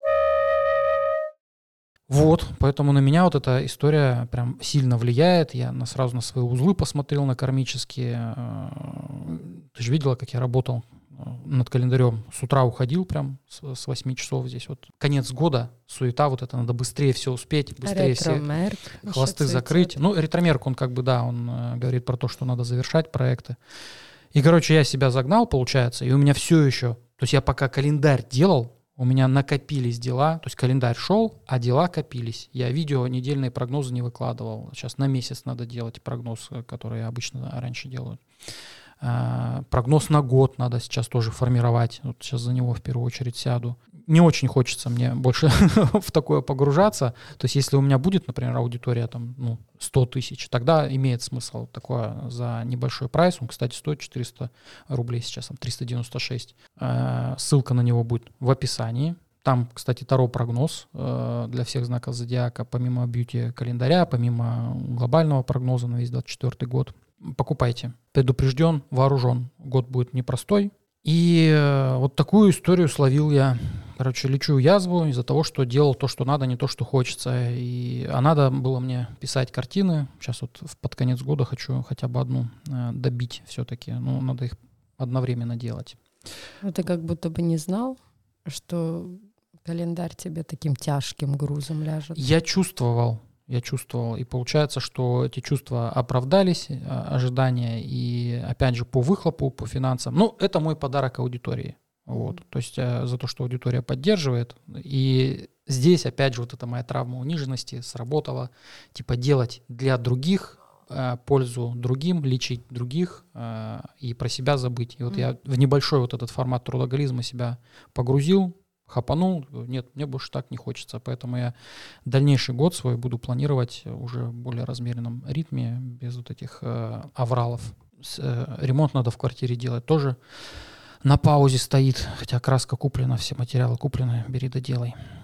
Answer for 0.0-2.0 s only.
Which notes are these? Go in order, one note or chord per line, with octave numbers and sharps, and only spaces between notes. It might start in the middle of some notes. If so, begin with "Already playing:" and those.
C#5 D#5